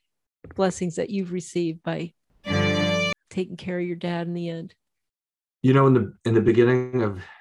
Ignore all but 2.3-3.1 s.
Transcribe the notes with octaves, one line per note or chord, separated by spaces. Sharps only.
G2 D3 F3 D5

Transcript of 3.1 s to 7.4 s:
taking care of your dad in the end? You know, in the in the beginning of